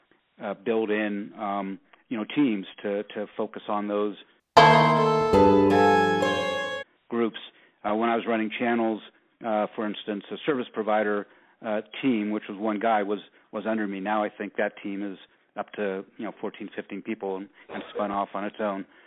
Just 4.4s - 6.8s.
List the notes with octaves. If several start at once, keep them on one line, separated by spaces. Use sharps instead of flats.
D#3 A3 A#3 D#4 E4 C6
A4
G2 G#4 B4 A5
F3 A4 G#5
C5 C#5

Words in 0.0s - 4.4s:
uh, build in um, you know teams to to focus on those